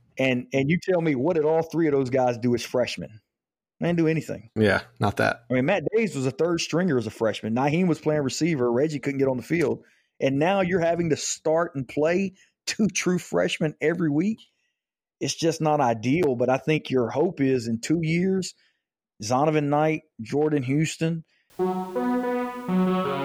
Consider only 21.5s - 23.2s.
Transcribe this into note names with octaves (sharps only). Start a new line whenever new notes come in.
F#3
B3
B3
F#3
F#3
C#3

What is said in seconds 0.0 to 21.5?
And and you tell me what did all three of those guys do as freshmen? They didn't do anything. Yeah. Not that. I mean, Matt Dayes was a third stringer as a freshman. Naheem was playing receiver. Reggie couldn't get on the field. And now you're having to start and play two true freshmen every week. It's just not ideal. But I think your hope is in two years, Zonovan Knight, Jordan Houston